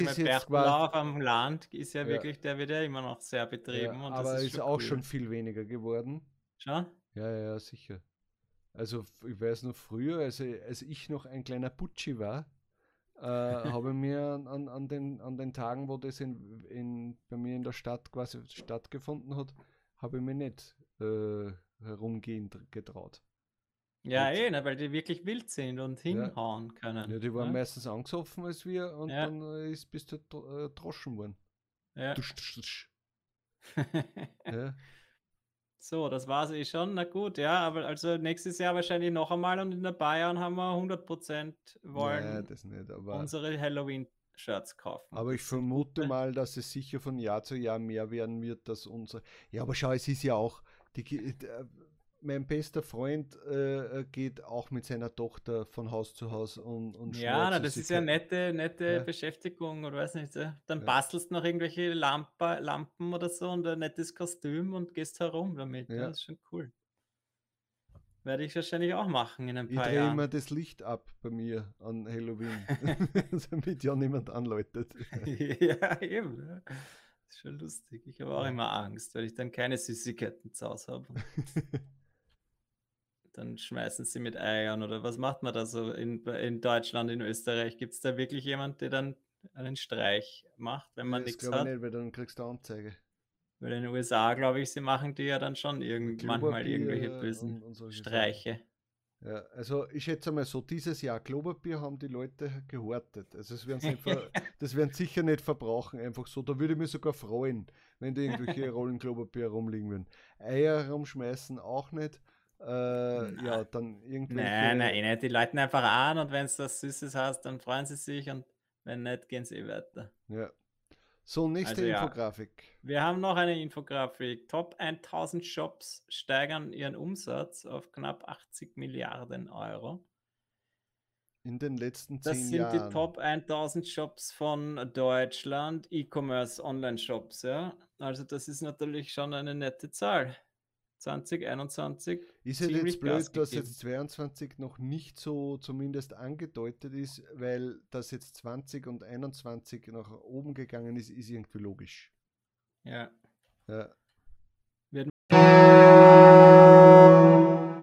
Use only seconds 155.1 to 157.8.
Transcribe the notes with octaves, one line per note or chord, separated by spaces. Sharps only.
E3 F#3